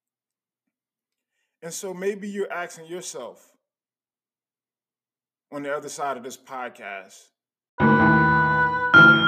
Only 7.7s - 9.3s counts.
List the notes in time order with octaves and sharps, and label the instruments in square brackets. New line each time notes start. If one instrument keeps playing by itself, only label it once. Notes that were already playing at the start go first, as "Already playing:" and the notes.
[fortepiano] D2 G#2 A#3 [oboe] B4
[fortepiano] D#2 A2
[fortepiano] A1 D2 E3 [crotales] F6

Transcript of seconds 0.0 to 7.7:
And so maybe you're asking yourself on the other side of this podcast,